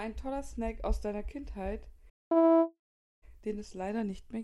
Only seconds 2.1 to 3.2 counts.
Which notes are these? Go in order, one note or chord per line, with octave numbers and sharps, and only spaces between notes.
E4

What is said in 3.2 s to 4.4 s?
den es leider nicht mehr